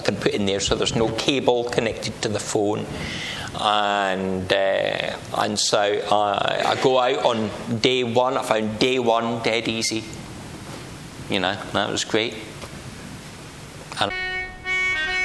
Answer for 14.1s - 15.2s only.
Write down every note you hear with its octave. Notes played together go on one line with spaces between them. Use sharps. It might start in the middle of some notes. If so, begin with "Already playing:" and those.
Already playing: F#4
F#4
D#4
F#4